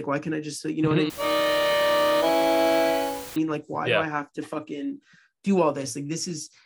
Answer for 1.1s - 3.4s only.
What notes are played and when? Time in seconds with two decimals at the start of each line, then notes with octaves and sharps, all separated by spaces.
1.19 D#3 D#4 D5
2.22 C#4 E4 B4